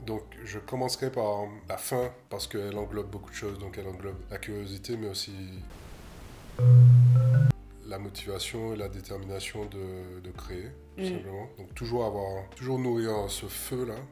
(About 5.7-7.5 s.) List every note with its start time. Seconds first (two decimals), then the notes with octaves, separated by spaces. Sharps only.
6.59 B2
7.16 C3
7.34 D3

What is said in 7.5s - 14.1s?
la motivation et la détermination de, de créer, tout Mm. simplement. Donc toujours avoir, toujours nourrir ce feu-là.